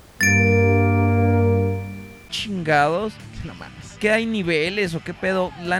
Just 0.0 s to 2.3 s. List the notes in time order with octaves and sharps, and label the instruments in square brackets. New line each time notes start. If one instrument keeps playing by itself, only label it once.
[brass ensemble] G2 A#3 [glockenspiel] A6 D7